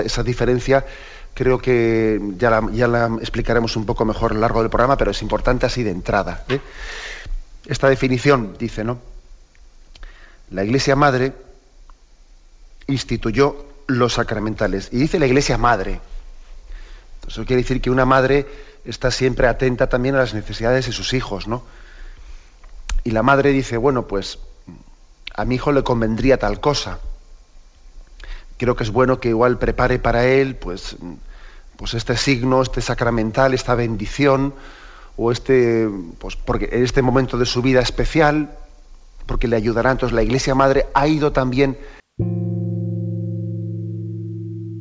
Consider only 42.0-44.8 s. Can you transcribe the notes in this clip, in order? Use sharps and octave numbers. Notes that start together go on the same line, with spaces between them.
A2 F3